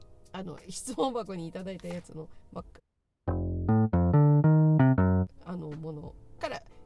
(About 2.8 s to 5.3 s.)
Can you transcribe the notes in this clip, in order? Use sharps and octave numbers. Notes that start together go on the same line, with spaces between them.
F1
A2
F2
D3
D#3
C3
F#2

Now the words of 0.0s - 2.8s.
あの 質問箱にいただいたやつの,、ま